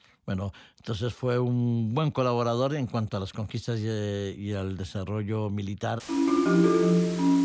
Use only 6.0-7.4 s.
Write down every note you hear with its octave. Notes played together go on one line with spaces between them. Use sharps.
C#4 E4
D4 F4
F3 E4 G4
F4 A4
F3
C#4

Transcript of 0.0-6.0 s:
Bueno, entonces fue un buen colaborador en cuanto a las conquistas y, al desarrollo militar,